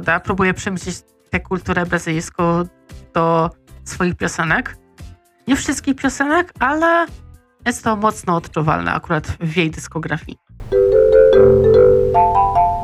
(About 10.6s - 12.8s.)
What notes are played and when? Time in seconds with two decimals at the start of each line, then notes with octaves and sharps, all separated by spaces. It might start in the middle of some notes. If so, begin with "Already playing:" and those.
Already playing: A2
10.72 G4 B4
10.92 A4 C5
11.12 A4 C5
11.33 E2 B2 A3 G4 B4
11.64 A4
11.74 G4 B4
12.14 F5 A5
12.35 G5 B5
12.55 F5 A5